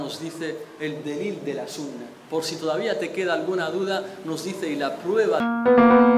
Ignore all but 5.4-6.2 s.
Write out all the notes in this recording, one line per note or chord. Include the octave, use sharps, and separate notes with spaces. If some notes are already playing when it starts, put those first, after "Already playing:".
Already playing: A#3
B3
A#3
B3